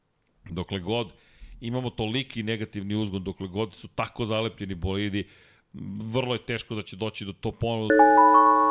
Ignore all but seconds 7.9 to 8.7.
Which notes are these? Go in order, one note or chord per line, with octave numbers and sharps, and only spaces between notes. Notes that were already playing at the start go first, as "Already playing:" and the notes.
Already playing: D#4 A4 C#5 F#6 A6
G#5
B5
C#6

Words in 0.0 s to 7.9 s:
dokle god imamo toliki negativni uzgon, dokle god su tako zalepljeni bolidi, vrlo je teško da će doći do to ponovno